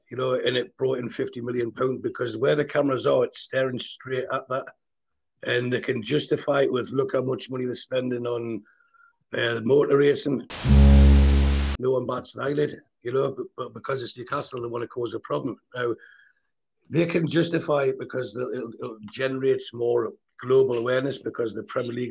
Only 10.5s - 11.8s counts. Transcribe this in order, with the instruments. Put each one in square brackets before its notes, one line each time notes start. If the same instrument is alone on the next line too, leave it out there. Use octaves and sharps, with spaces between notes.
[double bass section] C#2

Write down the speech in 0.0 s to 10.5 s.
You know, and it brought in fifty million pound because where the cameras are, it's staring straight at that, and they can justify it with look how much money they're spending on uh, motor racing.